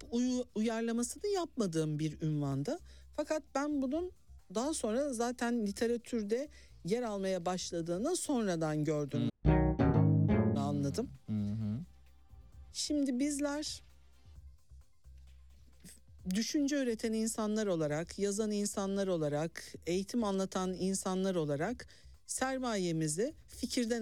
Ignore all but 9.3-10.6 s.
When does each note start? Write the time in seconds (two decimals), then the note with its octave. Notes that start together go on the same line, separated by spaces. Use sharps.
9.45 B1 D#3 F#3
9.79 D1 D#2 B2 C#4
9.94 G#2 D#3 C#4
10.28 F#2 A2 F3 G#3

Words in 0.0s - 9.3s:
uyu- uyarlamasını yapmadığım bir ünvanda. Fakat ben bunun daha sonra zaten literatürde yer almaya başladığını sonradan gördüm